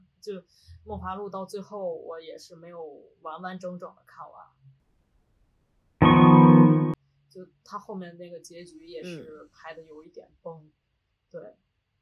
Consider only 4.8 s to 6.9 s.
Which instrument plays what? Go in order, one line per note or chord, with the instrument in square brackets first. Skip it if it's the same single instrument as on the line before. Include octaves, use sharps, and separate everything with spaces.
[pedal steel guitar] D#3 F3 B3 C#6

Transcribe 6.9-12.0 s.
就它后面那个结局也嗯是拍的有一点崩，对，